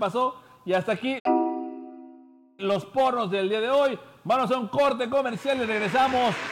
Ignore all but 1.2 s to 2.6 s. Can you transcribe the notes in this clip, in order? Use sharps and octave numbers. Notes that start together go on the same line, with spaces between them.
C4 E4 F4 G4 D#5 F#5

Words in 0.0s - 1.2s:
pasó. Y hasta aquí